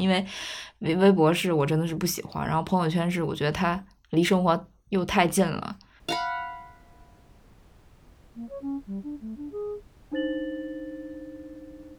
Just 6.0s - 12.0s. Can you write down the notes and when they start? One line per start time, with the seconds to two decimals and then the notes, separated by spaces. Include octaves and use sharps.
6.08 F5 F#5 B5
8.35 A#3
8.49 C#5
8.61 C#4
8.86 G3
9.03 D4
9.21 A3
9.37 D4
9.51 G#4
10.12 D4 D#4 C5 A6 F#7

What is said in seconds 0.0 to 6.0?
因为微微博是我真的是不喜欢，然后朋友圈是我觉得它离生活又太近了，